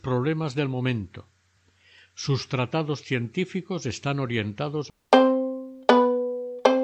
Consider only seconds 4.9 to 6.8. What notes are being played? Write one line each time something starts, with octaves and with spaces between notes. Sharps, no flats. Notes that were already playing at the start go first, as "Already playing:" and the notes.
C4 C5
B3 B4
C4 C5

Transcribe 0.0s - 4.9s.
problemas del momento. Sus tratados científicos están orientados